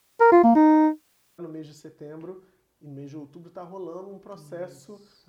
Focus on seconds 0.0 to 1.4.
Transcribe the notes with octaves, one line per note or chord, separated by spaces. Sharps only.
A#4
F4
A#3
D#4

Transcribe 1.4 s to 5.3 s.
no mês de setembro e no mês de outubro está rolando um processo